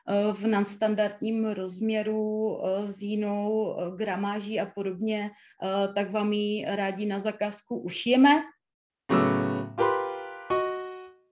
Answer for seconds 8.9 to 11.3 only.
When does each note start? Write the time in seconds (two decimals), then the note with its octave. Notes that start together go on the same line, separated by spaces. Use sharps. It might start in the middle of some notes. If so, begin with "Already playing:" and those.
9.09 A2 C#3 F#3 B3 D6 E6
9.78 F4 G4 A#4 B4 B5 C6
10.50 F#4 D#5 C#6